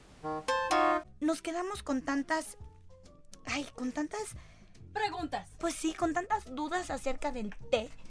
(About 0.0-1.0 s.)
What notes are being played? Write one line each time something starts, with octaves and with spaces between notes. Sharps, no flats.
D#3
C5 A5
D#4 F4 F#4 C#5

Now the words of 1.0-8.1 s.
nos quedamos con tantas ay, con tantas Preguntas. pues sí, con tantas dudas acerca del té.